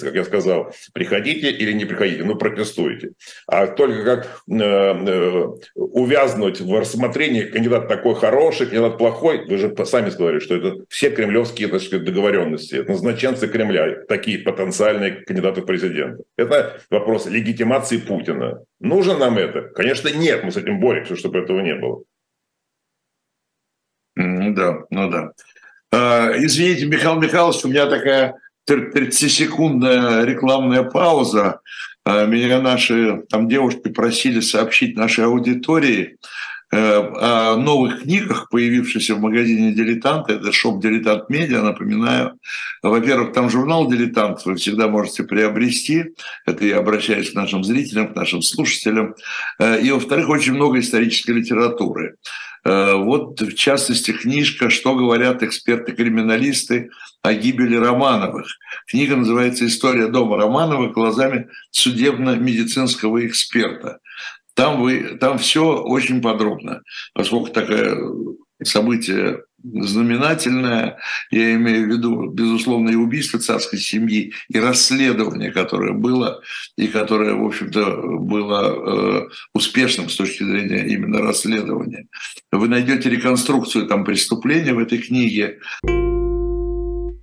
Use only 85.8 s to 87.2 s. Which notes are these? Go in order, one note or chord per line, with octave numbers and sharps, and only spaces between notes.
G#1 F4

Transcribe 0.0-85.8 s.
Как я сказал, приходите или не приходите, ну протестуйте. А только как э, э, увязнуть в рассмотрении кандидат такой хороший, кандидат плохой, вы же сами сказали, что это все кремлевские так сказать, договоренности, это назначенцы Кремля, такие потенциальные кандидаты в президенты. Это вопрос легитимации Путина. Нужно нам это? Конечно, нет, мы с этим боремся, чтобы этого не было. Ну да, ну да. А, извините, Михаил Михайлович, у меня такая 30-секундная рекламная пауза. А, меня наши там девушки просили сообщить нашей аудитории о новых книгах, появившихся в магазине «Дилетант». Это shop.diletant.media, напоминаю. Во-первых, там журнал «Дилетант» вы всегда можете приобрести. Это я обращаюсь к нашим зрителям, к нашим слушателям. Э, и, во-вторых, очень много исторической литературы. Э, вот, в частности, книжка «Что говорят эксперты-криминалисты о гибели Романовых». Книга называется «История дома Романовых глазами судебно-медицинского эксперта». Там, вы, там все очень подробно, поскольку такое событие знаменательное, я имею в виду, безусловно, и убийство царской семьи, и расследование, которое было, и которое, в общем-то, было э, успешным с точки зрения именно расследования. Вы найдете реконструкцию там преступления в этой книге,